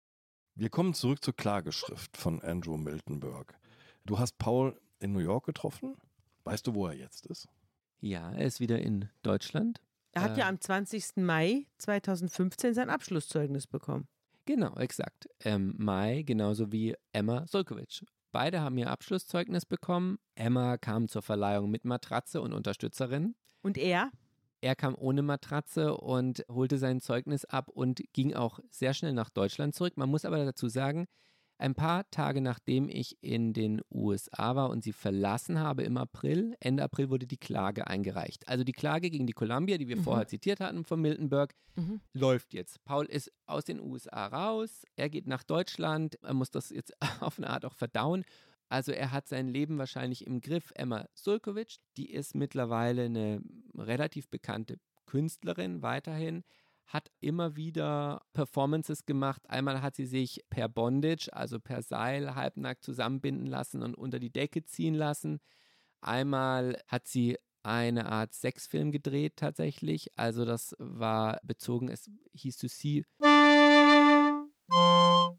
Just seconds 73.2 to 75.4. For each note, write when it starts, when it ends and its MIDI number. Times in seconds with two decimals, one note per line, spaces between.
73.22 74.43 62
73.22 74.28 74
74.71 75.29 53
74.71 75.25 84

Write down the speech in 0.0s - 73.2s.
Wir kommen zurück zur Klageschrift von Andrew Miltonberg. Du hast Paul in New York getroffen. Weißt du, wo er jetzt ist? Ja, er ist wieder in Deutschland. Er hat äh, ja am 20. Mai 2015 sein Abschlusszeugnis bekommen. Genau, exakt. Ähm, Mai genauso wie Emma Solkovic. Beide haben ihr Abschlusszeugnis bekommen. Emma kam zur Verleihung mit Matratze und Unterstützerin. Und er? Er kam ohne Matratze und holte sein Zeugnis ab und ging auch sehr schnell nach Deutschland zurück. Man muss aber dazu sagen, ein paar Tage nachdem ich in den USA war und sie verlassen habe im April, Ende April wurde die Klage eingereicht. Also die Klage gegen die Columbia, die wir mhm. vorher zitiert hatten von Miltenberg, mhm. läuft jetzt. Paul ist aus den USA raus, er geht nach Deutschland, er muss das jetzt auf eine Art auch verdauen. Also er hat sein Leben wahrscheinlich im Griff. Emma Sulkovic, die ist mittlerweile eine relativ bekannte Künstlerin weiterhin, hat immer wieder Performances gemacht. Einmal hat sie sich per Bondage, also per Seil, halbnackt zusammenbinden lassen und unter die Decke ziehen lassen. Einmal hat sie eine Art Sexfilm gedreht tatsächlich. Also das war bezogen, es hieß to see